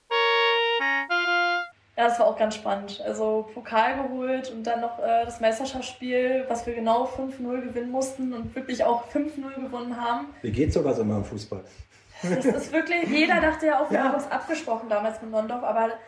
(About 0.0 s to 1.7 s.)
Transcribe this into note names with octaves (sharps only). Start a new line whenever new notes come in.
A#4 C#5
C#4 A#5
F4 F5
F4